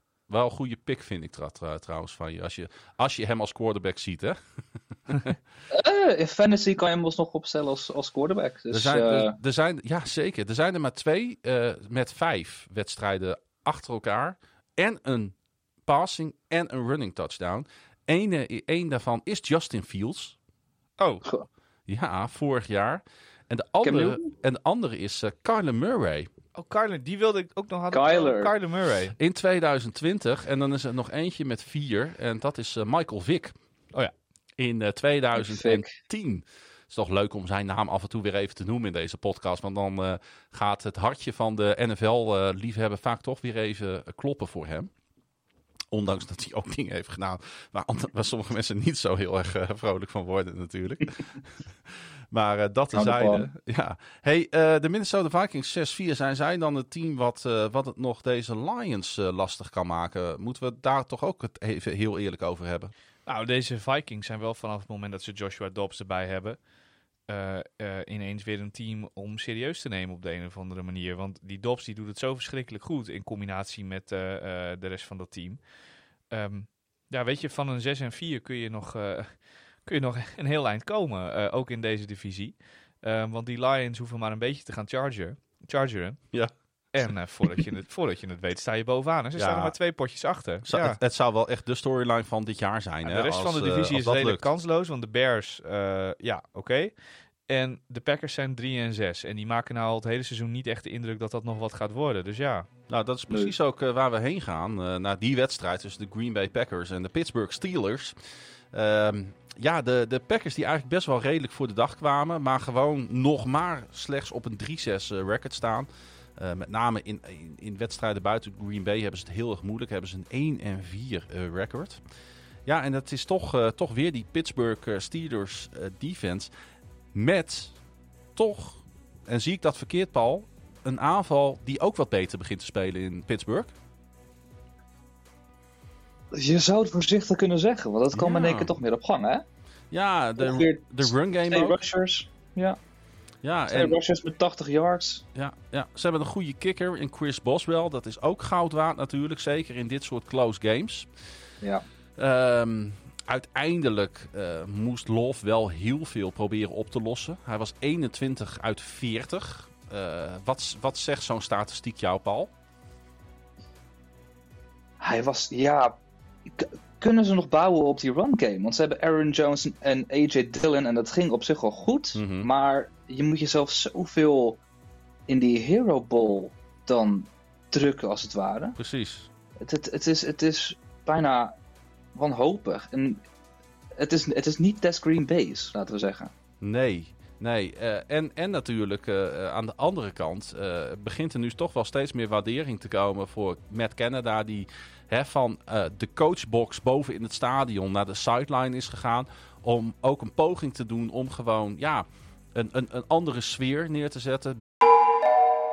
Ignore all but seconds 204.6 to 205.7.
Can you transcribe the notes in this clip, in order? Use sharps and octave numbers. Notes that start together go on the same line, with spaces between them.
A#4 G#5 B5
D#5 F#5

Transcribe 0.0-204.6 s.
Wel een goede pick vind ik tra trouwens van je. Als, je. als je hem als quarterback ziet, hè? uh, in fantasy kan je hem alsnog opstellen als, als quarterback. Dus, er, zijn, uh... er, er, zijn, ja, zeker. Er zijn er maar twee uh, met vijf wedstrijden achter elkaar. En een passing en een running touchdown. Eén een daarvan is Justin Fields. Oh. Ja, vorig jaar. En de andere, en de andere is uh, Kyler Murray. Oh, Kyler, die wilde ik ook nog hadden. Kyler. Kyler Murray. In 2020. En dan is er nog eentje met vier. En dat is uh, Michael Vick. Oh ja. In uh, 2010. Het is toch leuk om zijn naam af en toe weer even te noemen in deze podcast. Want dan uh, gaat het hartje van de NFL-liefhebber vaak toch weer even kloppen voor hem. Ondanks dat hij ook dingen heeft gedaan waar, waar sommige mensen niet zo heel erg vrolijk van worden natuurlijk. Maar uh, dat tezijde. Ja. Hey, uh, de Minnesota Vikings 6-4 zijn zij dan het team wat, uh, wat het nog deze Lions lastig kan maken? Moeten we daar toch ook het even heel eerlijk over hebben? Nou, deze Vikings zijn wel vanaf het moment dat ze Joshua Dobbs erbij hebben... ineens weer een team om serieus te nemen op de een of andere manier. Want die Dobbs die doet het zo verschrikkelijk goed in combinatie met de rest van dat team. Um, ja, weet je, van een 6 en 4 kun je nog kun je nog een heel eind komen, ook in deze divisie. Uh, want die Lions hoeven maar een beetje te gaan charger, chargeren. Ja. En uh, voordat, je het, voordat je het weet, sta je bovenaan. En ze ja. staan er maar twee potjes achter. Ja. het, het, zou wel echt de storyline van dit jaar zijn. Hè, de rest als, van de divisie is redelijk lukt. kansloos. Want de Bears, ja, oké. Okay. En de Packers zijn 3 en 6. En die maken nou al het hele seizoen niet echt de indruk dat dat nog wat gaat worden. Dus ja. Nou, dat is precies ook uh, waar we heen gaan. Uh, naar die wedstrijd tussen de Green Bay Packers en de Pittsburgh Steelers. Uh, ja, de, de Packers die eigenlijk best wel redelijk voor de dag kwamen. Maar gewoon nog maar slechts op een 3-6 uh, record staan. Uh, met name in, in, in, wedstrijden buiten Green Bay hebben ze het heel erg moeilijk. Hebben ze een 1 en 4 uh, record. Ja, en dat is toch, uh, toch weer die Pittsburgh Steelers defense. Met toch, en zie ik dat verkeerd Paul, een aanval die ook wat beter begint te spelen in Pittsburgh. Je zou het voorzichtig kunnen zeggen, want dat kwam Ja. in één keer toch meer op gang, hè? Ja, de, de run game rushers. Ja, Ja, en, rushers met 80 yards. ja, ja, ze hebben een goede kicker in Chris Boswell. Dat is ook goud waard natuurlijk, zeker in dit soort close games. Ja. Ehm, uiteindelijk eh, moest Love wel heel veel proberen op te lossen. Hij was 21 uit 40. Eh, wat, wat zegt zo'n statistiek jou, Paul? Hij was, ja... Kunnen ze nog bouwen op die run game? Want ze hebben Aaron Jones en AJ Dillon en dat ging op zich wel goed. Mhm. Maar je moet jezelf zoveel in die Hero Bowl dan drukken, als het ware. Precies. Het, het, het, is, het is bijna wanhopig. En het is, het is niet Des Green Bay's, laten we zeggen. Nee, nee. Eh, en, en natuurlijk eh, aan de andere kant eh, begint er nu toch wel steeds meer waardering te komen voor Matt Canada. Die hè, van eh, de coachbox boven in het stadion naar de sideline is gegaan. Om ook een poging te doen om gewoon ja, een, een, een andere sfeer neer te zetten.